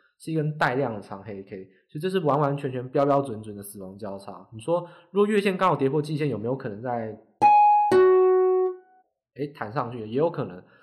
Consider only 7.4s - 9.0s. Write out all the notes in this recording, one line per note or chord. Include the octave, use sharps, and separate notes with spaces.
G#5
F#4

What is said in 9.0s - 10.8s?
诶弹上去？也有可能。